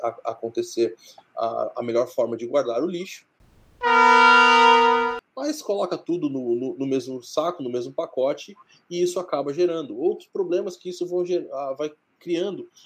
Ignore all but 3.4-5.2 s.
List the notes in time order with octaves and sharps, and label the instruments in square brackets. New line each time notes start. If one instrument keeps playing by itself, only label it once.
[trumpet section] B3 A#4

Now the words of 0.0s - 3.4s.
acontecer a, a melhor forma de guardar o lixo,